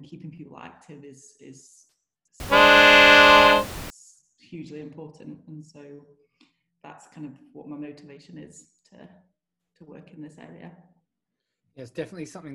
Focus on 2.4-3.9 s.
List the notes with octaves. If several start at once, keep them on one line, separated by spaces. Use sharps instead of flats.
G#3 D4 C5